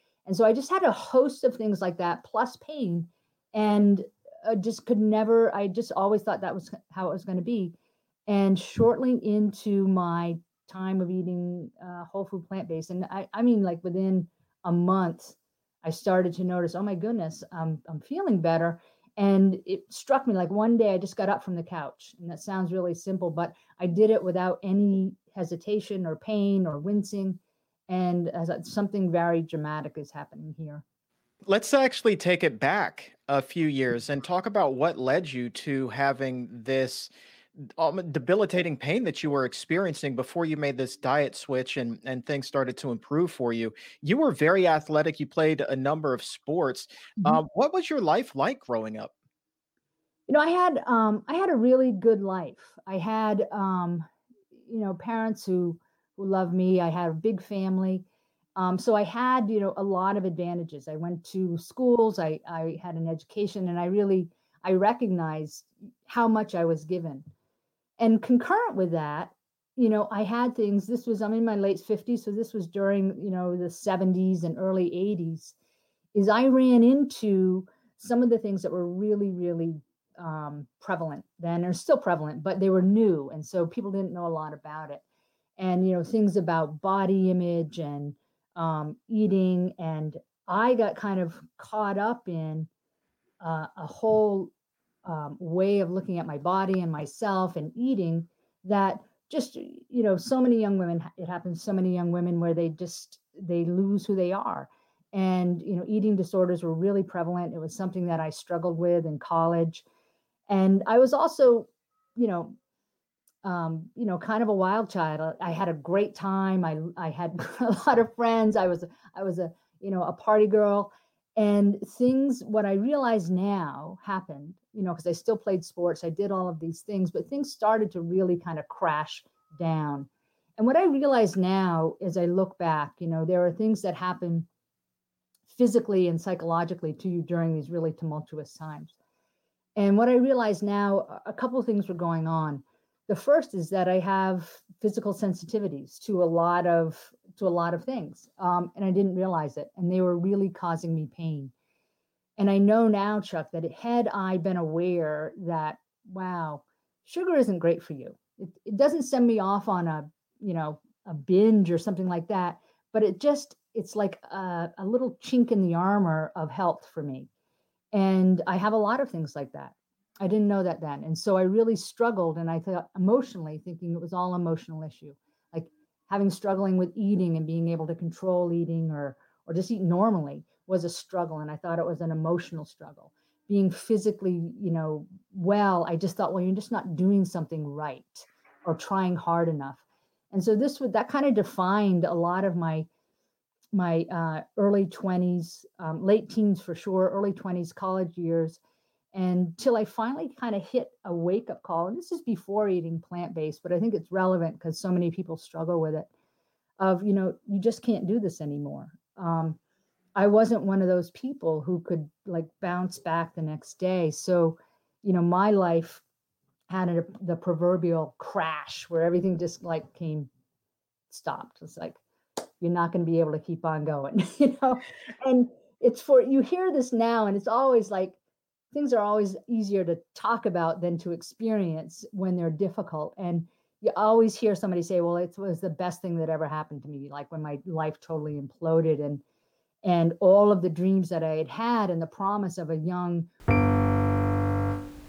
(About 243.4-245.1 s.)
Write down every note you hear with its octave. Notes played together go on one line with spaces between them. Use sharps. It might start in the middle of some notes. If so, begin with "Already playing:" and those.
G1 D7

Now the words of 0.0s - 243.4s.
And so I just had a host of things like that, plus pain. And I just could never, I just always thought that was how it was going to be. And shortly into my time of eating uh, whole food plant based, and I, I mean, like within a month, I started to notice, oh my goodness, I'm, I'm feeling better. And it struck me like one day I just got up from the couch. And that sounds really simple, but I did it without any hesitation or pain or wincing. And as something very dramatic is happening here. Let's actually take it back a few years and talk about what led you to having this um, debilitating pain that you were experiencing before you made this diet switch and and things started to improve for you. You were very athletic. You played a number of sports. Mm-hmm. Uh, what was your life like growing up? You know, I had um, I had a really good life. I had um, you know parents who who loved me. I had a big family. Um, so I had, you know, a lot of advantages. I went to schools. I, I had an education, and I really I recognized how much I was given and concurrent with that you know i had things this was i'm in my late 50s so this was during you know the 70s and early 80s is i ran into some of the things that were really really um, prevalent then are still prevalent but they were new and so people didn't know a lot about it and you know things about body image and um, eating and i got kind of caught up in uh, a whole um, way of looking at my body and myself and eating that just you know so many young women it happens so many young women where they just they lose who they are. And you know eating disorders were really prevalent. It was something that i struggled with in college. And i was also you know um, you know kind of a wild child. I had a great time. I i had a lot of friends. I was i was a you know a party girl. And things what i realize now happened you know because i still played sports. I did all of these things but things started to really kind of crash down. And what i realize now as i look back you know there are things that happen physically and psychologically to you during these really tumultuous times. And what i realize now a couple of things were going on the first is that I have physical sensitivities to a lot of to a lot of things, um, and I didn't realize it, and they were really causing me pain. And I know now, Chuck, that had I been aware that wow, sugar isn't great for you, it, it doesn't send me off on a you know a binge or something like that, but it just it's like a, a little chink in the armor of health for me, and I have a lot of things like that. I didn't know that then. And so I really struggled and I thought emotionally thinking it was all emotional issue. Like having struggling with eating and being able to control eating or or just eat normally was a struggle and I thought it was an emotional struggle. Being physically, you know, well, I just thought well you're just not doing something right or trying hard enough. And so this would that kind of defined a lot of my my uh, early 20s, um, late teens for sure, early 20s, college years until I finally kind of hit a wake up call. And this is before eating plant based, but I think it's relevant because so many people struggle with it. Of, you know, you just can't do this anymore. Um, I wasn't one of those people who could like bounce back the next day. So, you know, my life had a, the proverbial crash where everything just like came stopped. It's like, you're not going to be able to keep on going, you know? And it's for, you hear this now, and it's always like, things are always easier to talk about than to experience when they're difficult. And you always hear somebody say, "Well, it was the best thing that ever happened to me," like when my life totally imploded. And and all of the dreams that I had had and the promise of a young